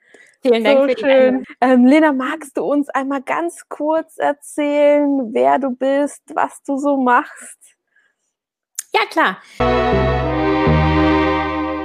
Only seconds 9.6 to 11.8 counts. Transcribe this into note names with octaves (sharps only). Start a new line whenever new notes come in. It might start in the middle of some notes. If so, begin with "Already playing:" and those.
Already playing: B1 B2 B3 F#4 A4 E5
C2 C3
D#4 G4 C5
D#2 D#3